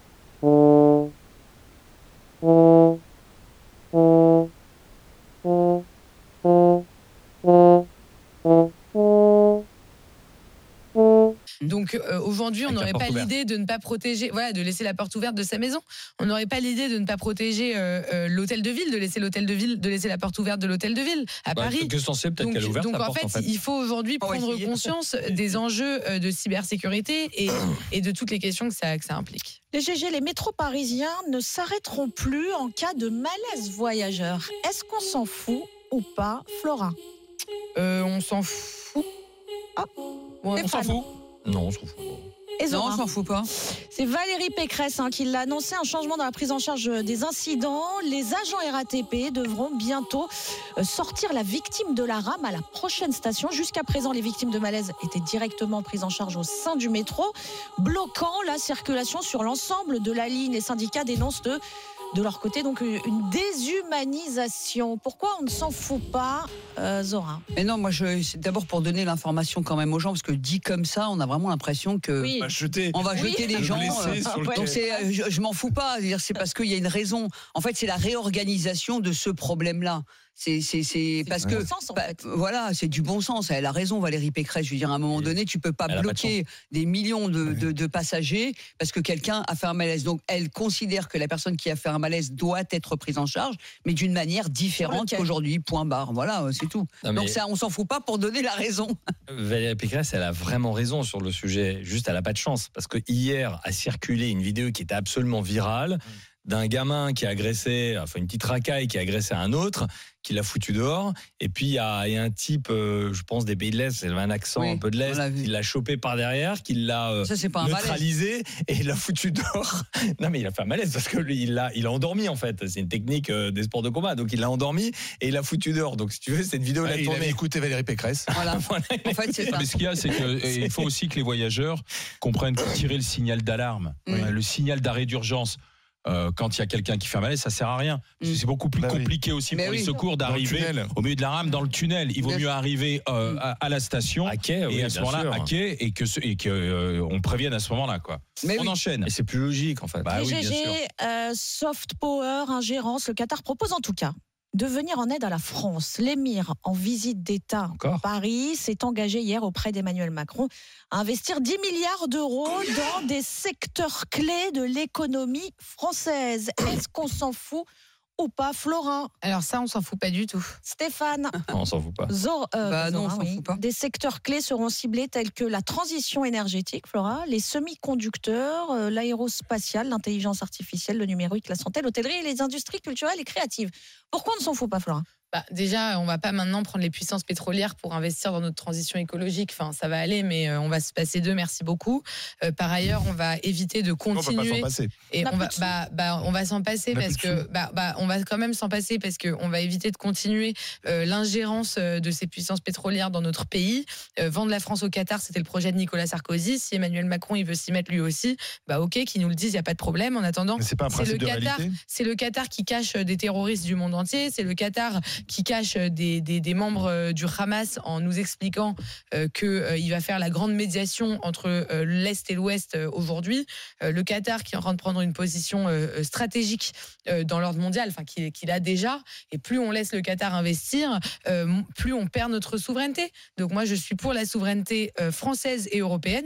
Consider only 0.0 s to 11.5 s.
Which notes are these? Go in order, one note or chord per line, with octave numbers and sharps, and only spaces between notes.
D3
E3
E3
F3
F3
F3
E3
G#3
A3